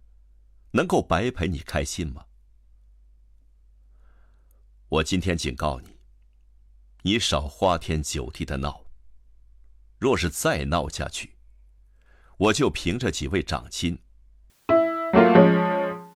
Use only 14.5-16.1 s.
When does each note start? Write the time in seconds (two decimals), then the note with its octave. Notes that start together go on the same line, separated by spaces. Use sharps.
14.69 E4
15.13 F#3 A3 A#3 F4
15.35 F3 G#3 C#4